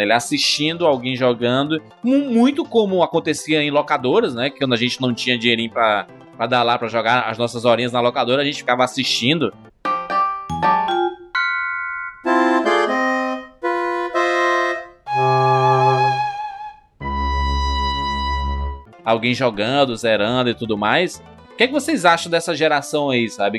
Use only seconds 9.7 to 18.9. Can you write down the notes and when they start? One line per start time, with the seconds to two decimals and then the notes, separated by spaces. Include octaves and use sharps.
9.85 F3 G4
10.10 G4 D5 G5
10.50 E2 G#5
10.63 F#3 G#3 G4 A5
10.88 F4 G5 G#5
11.35 C6 F6 F#6 B6 C#7
12.26 C4 E4 F4 A5
12.65 A3 F4 G#4 D5 C6 G6
12.88 C4 D#5
13.63 F4 B4
14.14 F4 C5 D#5 E5
15.09 C3 G#5
17.00 C#2 B5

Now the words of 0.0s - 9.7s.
Ele assistindo alguém jogando, mu- muito como acontecia em locadoras, né? Que quando a gente não tinha dinheirinho pra, pra dar lá pra jogar as nossas horinhas na locadora, a gente ficava assistindo